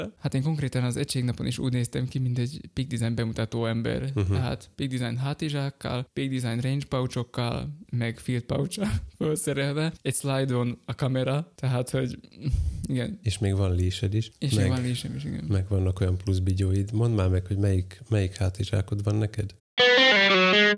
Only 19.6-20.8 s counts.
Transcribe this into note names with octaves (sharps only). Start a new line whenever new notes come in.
B3
C4
G#3
G3
G3
F#3
G#3